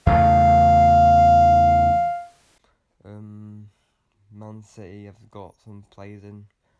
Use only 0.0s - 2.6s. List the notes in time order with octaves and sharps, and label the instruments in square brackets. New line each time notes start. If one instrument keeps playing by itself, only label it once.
[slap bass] E2 C#3 A3 [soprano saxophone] F5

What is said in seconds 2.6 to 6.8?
Um, Man City have got some players in